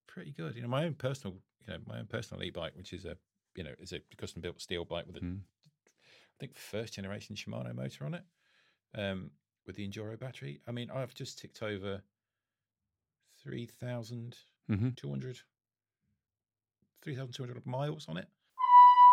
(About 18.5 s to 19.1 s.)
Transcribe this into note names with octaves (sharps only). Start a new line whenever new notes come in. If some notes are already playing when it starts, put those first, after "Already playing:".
B5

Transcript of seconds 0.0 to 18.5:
pretty good. You know my own personal you know my own personal e-bike, which is a you know is a custom built steel bike with a Mm. I think first generation Shimano motor on it, um, with the Enduro battery. I mean I've just ticked over three thousand Mhm. two hundred. 3,200 miles on it.